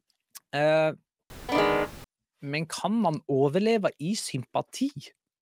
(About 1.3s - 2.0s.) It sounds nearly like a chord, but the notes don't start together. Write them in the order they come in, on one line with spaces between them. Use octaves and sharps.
B3 D4 D#3 G#3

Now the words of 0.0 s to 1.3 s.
Eh,